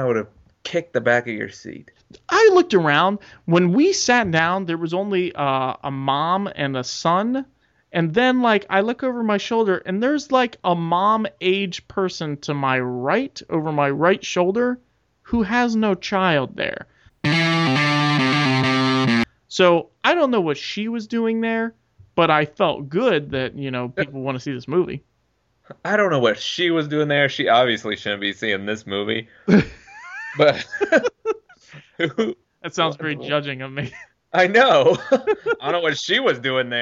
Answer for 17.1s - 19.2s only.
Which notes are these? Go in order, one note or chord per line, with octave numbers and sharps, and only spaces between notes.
D3
E3
C3
D3
C3
D3
C3
C3
A#2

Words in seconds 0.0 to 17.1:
I would have kicked the back of your seat. I looked around. When we sat down, there was only uh, a mom and a son. And then, like, I look over my shoulder, and there's like a mom age person to my right, over my right shoulder, who has no child there.